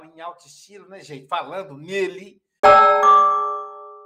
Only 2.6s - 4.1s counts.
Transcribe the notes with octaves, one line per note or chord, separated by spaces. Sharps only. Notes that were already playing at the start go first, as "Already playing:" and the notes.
G#4 D5 G5 A5 A#5 E6
D6